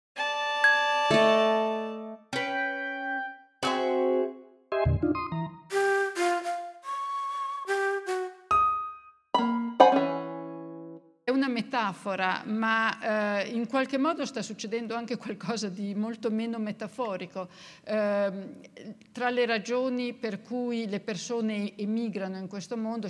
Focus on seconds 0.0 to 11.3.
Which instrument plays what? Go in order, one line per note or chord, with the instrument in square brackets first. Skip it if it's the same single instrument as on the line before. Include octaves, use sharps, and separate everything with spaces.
[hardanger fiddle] D5 A5
[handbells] G#6
[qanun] A3 D#5
[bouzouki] C#4 B4 [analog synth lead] G5
[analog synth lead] C4 [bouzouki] F#4 G#4 E5
[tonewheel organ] G4 D#5 E5 G#5 C6
E2 A#2 D3
D4 D#4 F4
C6 D#6
E3 A#5
[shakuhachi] G4
F4
F5
C#6
G4
F#4
[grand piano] D#6
[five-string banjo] A#3 B5
C5 F#5 G#5 B5
E3 C#4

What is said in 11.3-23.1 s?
una metafora, ma eh, in qualche modo sta succedendo anche qualcosa di molto meno metaforico. Eh, tra le ragioni per cui le persone emigrano in questo mondo